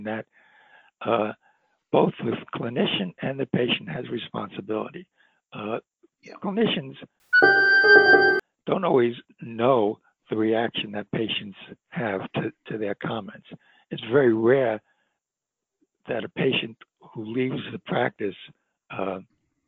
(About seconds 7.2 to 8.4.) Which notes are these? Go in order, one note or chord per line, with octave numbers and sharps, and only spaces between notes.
F#6
G4 G6
G#4
G4
F#4
G4